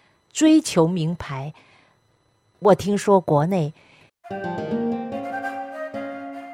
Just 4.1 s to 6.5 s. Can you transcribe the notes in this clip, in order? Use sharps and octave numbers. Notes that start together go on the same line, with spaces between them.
F5
G3 G5
F3
D#3
A#3
C4
C#4 F5
F5
G5
G5
D#5
C#4 F5
F5